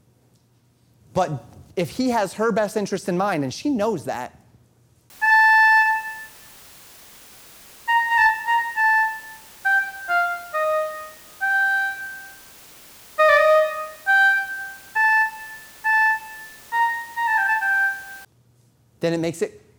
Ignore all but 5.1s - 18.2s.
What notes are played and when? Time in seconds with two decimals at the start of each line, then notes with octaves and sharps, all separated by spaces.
5.23 A5
7.88 A#5
8.09 A#5
8.18 A5
8.47 A#5
8.77 A5
9.65 G5
10.09 F5
10.54 D#5
11.42 G5
13.19 D#5
13.29 D5
13.38 D#5
14.07 G5
14.96 A5
15.85 A5
16.72 A#5
17.17 A#5
17.27 A5
17.38 G5
17.48 A5
17.61 G5